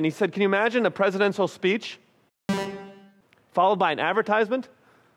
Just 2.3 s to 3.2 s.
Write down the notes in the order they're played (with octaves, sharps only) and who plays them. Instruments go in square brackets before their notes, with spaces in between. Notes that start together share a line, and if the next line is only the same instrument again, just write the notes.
[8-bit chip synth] G3